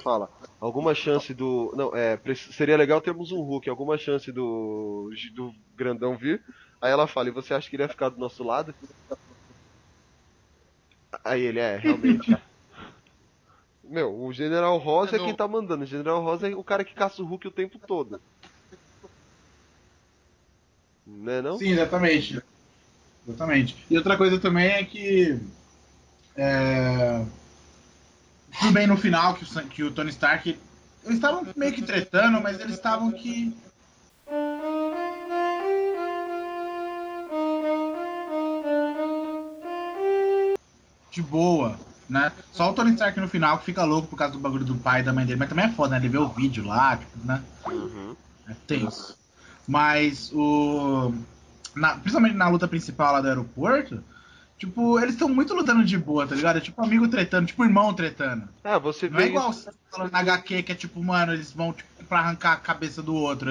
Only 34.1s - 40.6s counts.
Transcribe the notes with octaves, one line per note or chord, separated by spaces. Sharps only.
D4
D#4
F4
F4
G4
F4
F4
D#4
D#4
F4
D#4
D4
D#4
F4
G4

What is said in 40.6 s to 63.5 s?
de boa, né? Só o Tony Stark no final que fica louco por causa do bagulho do pai e da mãe dele. Mas também é foda, né? Ele vê o vídeo lá, tipo, né? É tenso. Mas o. na- principalmente na luta principal lá do aeroporto, tipo, eles estão muito lutando de boa, tá ligado? É tipo amigo tretando, tipo irmão tretando. Ah, você Não é vê igual isso- você falando na HQ que é tipo, mano, eles vão tipo, pra arrancar a cabeça do outro.